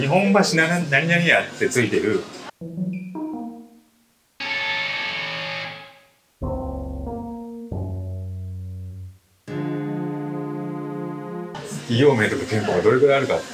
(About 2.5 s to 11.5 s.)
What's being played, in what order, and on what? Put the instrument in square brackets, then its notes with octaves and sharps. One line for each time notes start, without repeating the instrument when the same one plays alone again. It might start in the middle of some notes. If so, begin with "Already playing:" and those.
[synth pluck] E3
F#3
D7
D#4
A#3
[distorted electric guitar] C#4 A4
[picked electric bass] F#1 C#2 C4
A#3
F#2
[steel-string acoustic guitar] D3 [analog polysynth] F3 G#3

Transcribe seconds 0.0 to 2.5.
日本橋な何々やってついてる